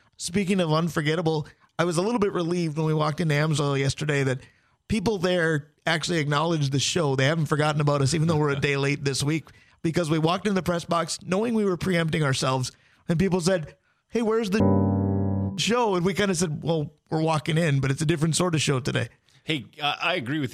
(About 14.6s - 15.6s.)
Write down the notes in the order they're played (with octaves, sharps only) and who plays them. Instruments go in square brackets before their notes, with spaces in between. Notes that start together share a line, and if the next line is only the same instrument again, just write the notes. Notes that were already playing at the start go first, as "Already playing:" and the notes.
Already playing: [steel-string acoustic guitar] G2 [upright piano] C#3 G3 A#3 C#4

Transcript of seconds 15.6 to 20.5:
show? And we kind of said, Well, we're walking in, but it's a different sort of show today. Hey, I I agree with